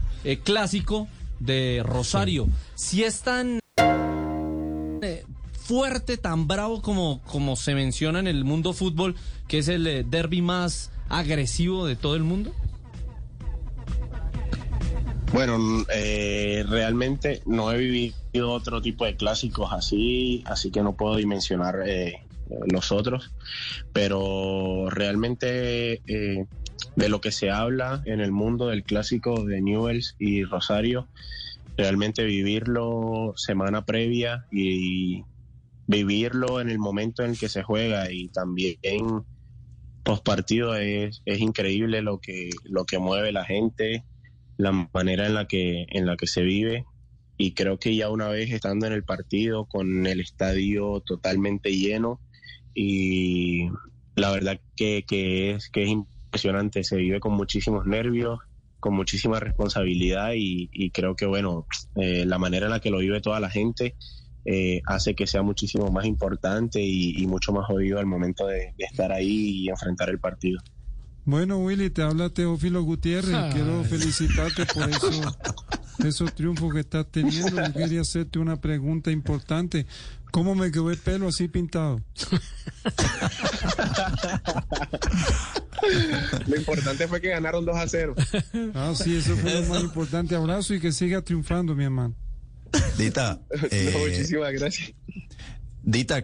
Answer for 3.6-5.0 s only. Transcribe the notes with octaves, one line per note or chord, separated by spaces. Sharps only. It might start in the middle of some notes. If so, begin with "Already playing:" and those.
D#2 F5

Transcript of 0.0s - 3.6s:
eh, clásico de Rosario. Si es tan